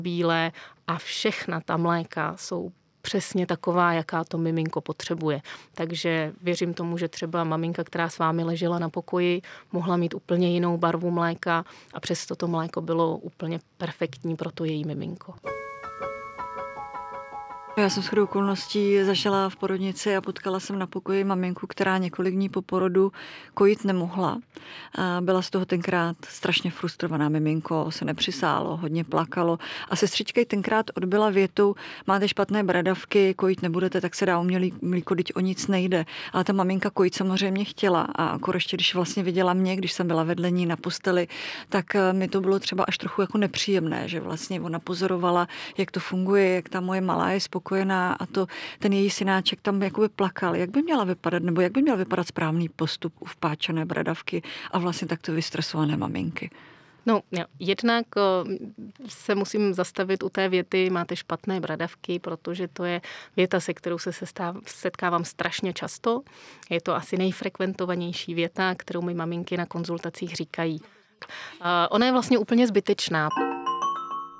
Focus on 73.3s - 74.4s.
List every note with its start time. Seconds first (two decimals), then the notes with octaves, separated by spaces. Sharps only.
73.31 C6
73.36 C#4 F4 A#4 A#5
73.51 A#5
73.66 C6
73.82 C#6
73.96 E6
74.11 C#6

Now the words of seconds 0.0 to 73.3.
bílé a všechna ta mléka jsou přesně taková, jaká to miminko potřebuje. Takže věřím tomu, že třeba maminka, která s vámi ležela na pokoji, mohla mít úplně jinou barvu mléka a přesto to mléko bylo úplně perfektní pro to její miminko. Já jsem shodou okolností zažila v porodnici a potkala jsem na pokoji maminku, která několik dní po porodu kojit nemohla. Byla z toho tenkrát strašně frustrovaná. Miminko se nepřisálo, hodně plakalo a sestřička ji tenkrát odbyla větou, máte špatné bradavky, kojit nebudete, tak se dá umělý mlíko, teď o nic nejde. Ale ta maminka kojit samozřejmě chtěla a akor ještě, když vlastně viděla mě, když jsem byla vedle ní na posteli, tak eh, mi to bylo třeba až trochu jako nepříjemné, že vlastně ona pozorovala, jak to funguje, jak ta moje malá je spokojená spokojená a to ten její synáček tam jakoby plakal. Jak by měla vypadat, nebo jak by měl vypadat správný postup u vpáčené bradavky a vlastně takto vystresované maminky? No, jednak se musím zastavit u té věty, máte špatné bradavky, protože to je věta, se kterou se setkávám strašně často. Je to asi nejfrekventovanější věta, kterou mi maminky na konzultacích říkají. Ona je vlastně úplně zbytečná,